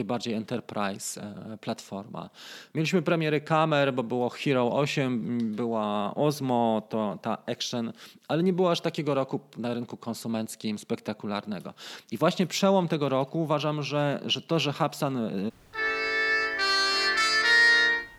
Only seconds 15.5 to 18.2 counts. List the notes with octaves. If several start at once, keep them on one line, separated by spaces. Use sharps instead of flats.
C#4 E4 G4 A4
G4
A3 D4 F4
A4
A#4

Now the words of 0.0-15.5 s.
bardziej enterprise platforma. Mieliśmy premiery kamer, bo było Hero 8, była Osmo, to ta Action, ale nie było aż takiego roku na rynku konsumenckim spektakularnego. I właśnie przełom tego roku uważam, że, że to, że Hapsan e,